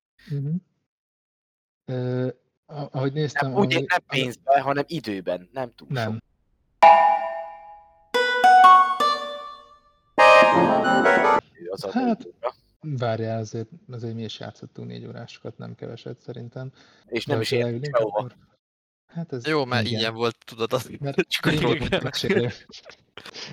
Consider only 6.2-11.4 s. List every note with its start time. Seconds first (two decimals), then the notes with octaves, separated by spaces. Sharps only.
6.83 E5 G5 G#5 B5
8.14 B4
8.44 F#5
8.64 C#6
9.00 D5
10.19 C5 D5 D#5 G#5 A#5 C6
10.53 F2 A2 C#3 F3
10.68 G#3 A3 C4
10.84 D#2 G3 C4 F#6
11.04 A#4 B4 C#5 E5 F#5
11.23 G#4 A4 B4 D5